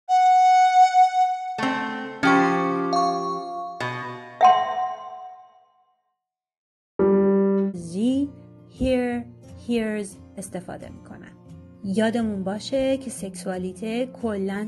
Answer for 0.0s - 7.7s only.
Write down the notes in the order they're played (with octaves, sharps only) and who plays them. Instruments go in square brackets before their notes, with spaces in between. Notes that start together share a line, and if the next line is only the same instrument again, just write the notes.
[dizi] F#5
[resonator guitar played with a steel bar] A3 C4
[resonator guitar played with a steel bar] F3 G4 C5 [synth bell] C#4 C#6
[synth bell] F5 C#6
[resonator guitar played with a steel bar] B2
[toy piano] E5 F#5 C6
[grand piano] G3